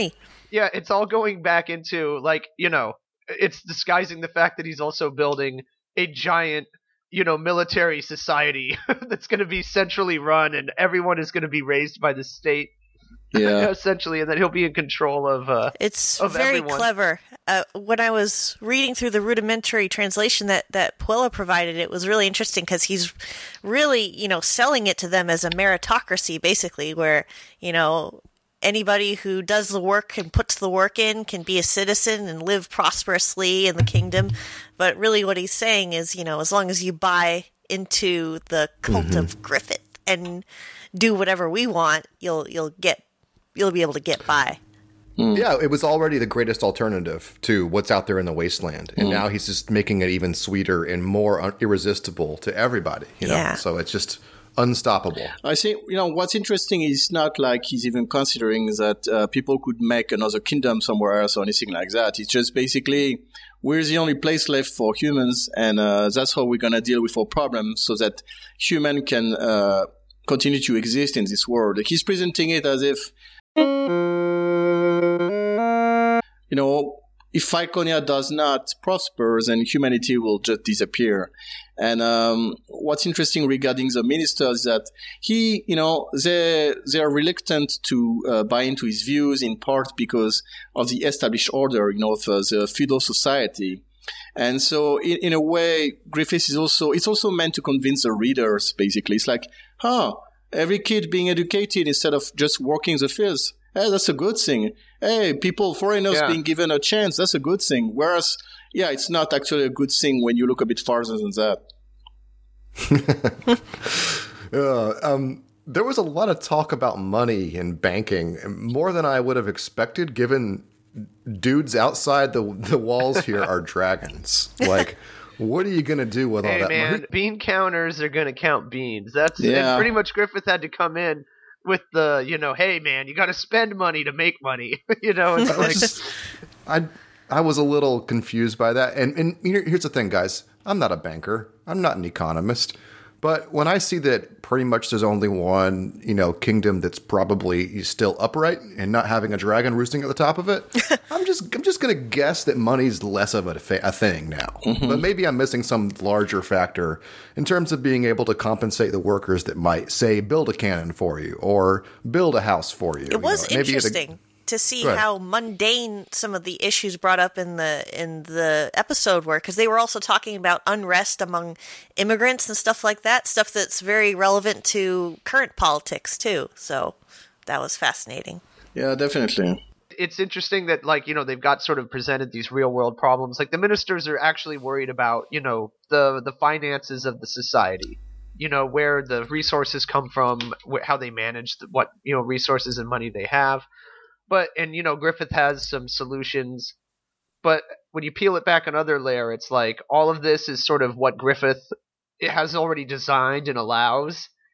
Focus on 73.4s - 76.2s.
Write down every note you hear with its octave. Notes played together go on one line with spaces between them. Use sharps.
D#4
C#4
F3
F3
F3
G#3
A#3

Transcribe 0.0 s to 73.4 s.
going yeah, it's all going back into like you know, it's disguising the fact that he's also building a giant you know military society that's going to be centrally run and everyone is going to be raised by the state Yeah. essentially and that he'll be in control of uh It's of very everyone. clever. Uh, when I was reading through the rudimentary translation that that Puella provided, it was really interesting because he's really, you know, selling it to them as a meritocracy, basically, where you know anybody who does the work and puts the work in can be a citizen and live prosperously in the kingdom. But really, what he's saying is, you know, as long as you buy into the cult of Griffith and do whatever we want, you'll you'll get you'll be able to get by. Yeah, it was already the greatest alternative to what's out there in the wasteland, and now he's just making it even sweeter and more un- irresistible to everybody. You know, Yeah. so it's just unstoppable. I think you know what's interesting is not like he's even considering that uh, people could make another kingdom somewhere else or anything like that. It's just basically we're the only place left for humans, and uh, that's how we're gonna deal with our problems, so that human can uh, continue to exist in this world. He's presenting it as if